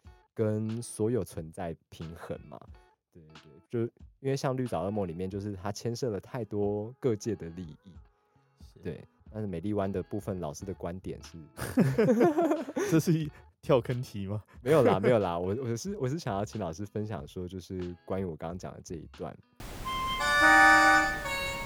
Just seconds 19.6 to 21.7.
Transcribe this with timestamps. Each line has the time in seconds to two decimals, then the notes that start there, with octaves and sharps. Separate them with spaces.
19.85 C6
20.21 D5 F#5 A5
20.40 D#4 G5 F#6
21.25 C#5 A#5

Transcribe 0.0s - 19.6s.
跟所有存在平衡嘛？对对对，就因为像《绿岛恶梦》里面，就是它牵涉了太多各界的利益，对。但是美丽湾的部分，老师的观点是，这是一。跳坑题吗？没有啦，没有啦。我我是我是想要请老师分享说，就是关于我刚刚讲的这一段。